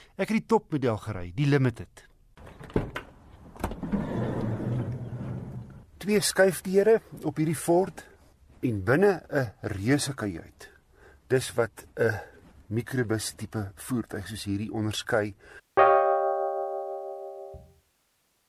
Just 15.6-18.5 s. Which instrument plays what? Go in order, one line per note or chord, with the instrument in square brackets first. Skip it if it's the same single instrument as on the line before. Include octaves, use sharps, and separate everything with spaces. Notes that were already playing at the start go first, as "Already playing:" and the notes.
[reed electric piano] G4 C#5 D#5 F5 G5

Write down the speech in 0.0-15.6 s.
Ek het die topmodel gery, die Limited. Twee skuifdeure op hierdie Ford en binne 'n reuse kajuit. Dis wat 'n mikrobus tipe voertuig soos hierdie onderskei